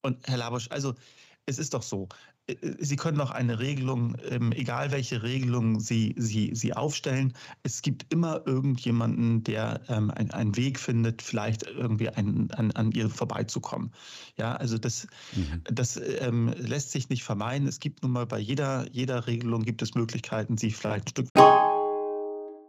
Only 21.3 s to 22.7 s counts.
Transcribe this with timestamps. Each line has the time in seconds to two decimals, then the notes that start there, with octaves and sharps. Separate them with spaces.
21.37 D#4 G#4 G5 C6 C#6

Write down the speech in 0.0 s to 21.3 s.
Und Herr Labusch, also es ist doch so, Sie können doch eine Regelung, ähm, egal welche Regelung Sie, Sie, Sie aufstellen, es gibt immer irgendjemanden, der ähm, einen Weg findet, vielleicht irgendwie an, an, an ihr vorbeizukommen. Ja, also das, mhm. das ähm, lässt sich nicht vermeiden. Es gibt nun mal bei jeder, jeder Regelung gibt es Möglichkeiten, sie vielleicht ein Stück